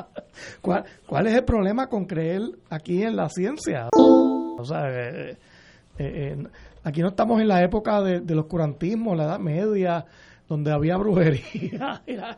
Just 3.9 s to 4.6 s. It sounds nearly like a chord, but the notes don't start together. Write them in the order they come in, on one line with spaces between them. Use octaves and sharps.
A4 E4 C4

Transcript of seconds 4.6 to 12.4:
O sea, eh, eh, eh, aquí no estamos en la época de, del oscurantismo, la Edad Media, donde había brujería